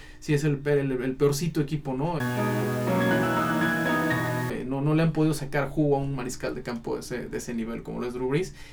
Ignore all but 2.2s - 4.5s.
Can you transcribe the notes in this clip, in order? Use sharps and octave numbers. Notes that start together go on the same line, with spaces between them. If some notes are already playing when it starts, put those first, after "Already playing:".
Already playing: B2 G#6
G#3 D#4
B2
F#3 A#3 C#4
G#6
E3 F#6
E6
A#3 D#4 E6
F#6
E3 G#6
B3 D#4 G#6
B2 A#6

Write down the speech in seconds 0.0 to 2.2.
sí es el, el, peorcito equipo, ¿no?